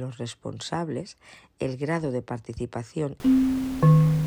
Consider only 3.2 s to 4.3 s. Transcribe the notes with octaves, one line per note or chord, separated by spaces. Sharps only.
C4
D#3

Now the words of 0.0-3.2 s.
los responsables, el grado de participación